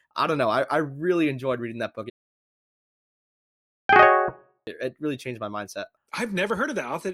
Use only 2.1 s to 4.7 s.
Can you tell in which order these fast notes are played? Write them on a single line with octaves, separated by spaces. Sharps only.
G5 G#4 F#4 D#5 C#5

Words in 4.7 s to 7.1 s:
It, it really changed my mindset. I've never heard of that author.